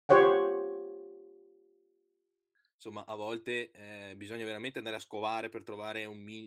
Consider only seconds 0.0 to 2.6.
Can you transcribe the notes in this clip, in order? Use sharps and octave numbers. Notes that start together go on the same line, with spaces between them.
F4 G4 C5 C#5 F#5 G5